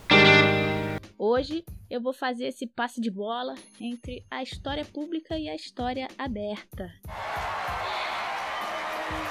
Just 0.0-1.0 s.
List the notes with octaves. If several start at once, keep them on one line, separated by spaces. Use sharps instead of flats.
G#2 D#3 G3 D4
D4